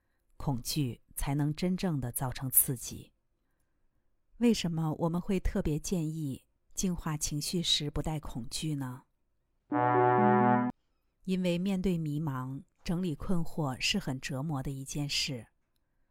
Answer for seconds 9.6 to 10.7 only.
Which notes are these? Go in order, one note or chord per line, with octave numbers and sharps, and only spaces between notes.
B2 D4
F#4
G#3
B3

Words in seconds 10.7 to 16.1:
因为面对迷茫、整理困惑是很折磨的一件事。